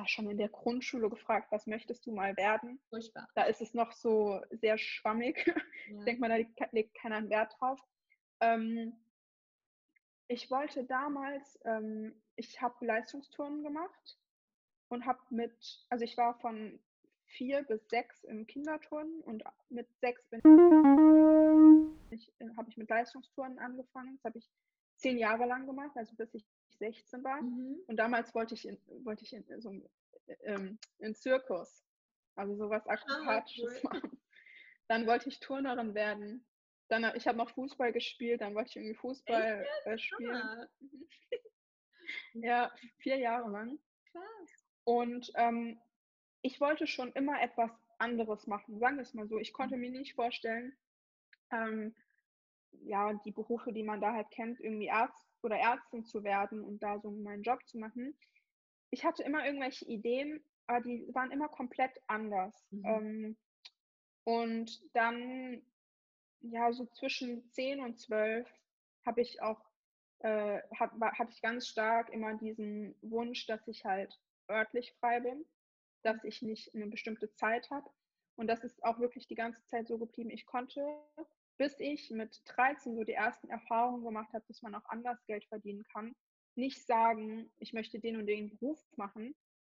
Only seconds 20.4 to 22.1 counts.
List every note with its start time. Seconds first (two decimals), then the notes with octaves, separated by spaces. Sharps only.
20.45 D#4
20.58 F4
20.71 D#4
20.84 C#4
20.97 D#4